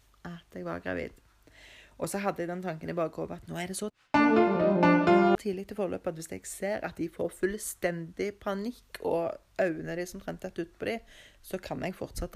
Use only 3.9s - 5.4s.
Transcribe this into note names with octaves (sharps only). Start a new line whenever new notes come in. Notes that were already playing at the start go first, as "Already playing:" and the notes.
A3 D4
A#3
A3
F4
G3
F3
D#4
G3
F3
D4
G3 F4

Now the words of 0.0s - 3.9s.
at jeg var gravid. Og så hadde jeg den tanken i bakhodet at nå er det så